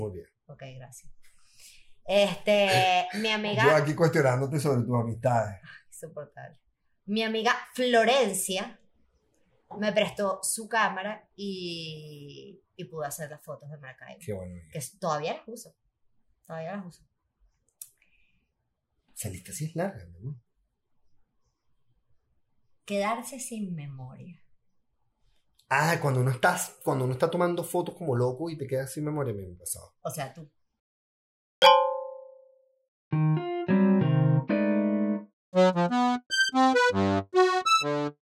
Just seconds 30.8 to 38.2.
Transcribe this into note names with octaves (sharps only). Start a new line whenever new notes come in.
C5 C#5 G#5 A5 C6
D#3
F4
F#3 G3 C4
C3 D#3 C4 A#4
G#3 A3 D#4 B4 D5
F#3
F3
B3
G6
C4
B4
G2
F#4
E6
D3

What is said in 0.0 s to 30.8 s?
Muy bien. Ok, gracias. Este, mi Yo amiga, aquí cuestionándote sobre tus amistades. insoportable. Mi amiga Florencia me prestó su cámara y, y pude hacer las fotos de Maracaibo. Qué bueno. Que todavía las uso. Todavía las uso. Esa lista sí es larga, ¿no? Quedarse sin memoria. Ah, cuando uno está, cuando uno está tomando fotos como loco y te quedas sin memoria, me ha pasado. O sea, tú.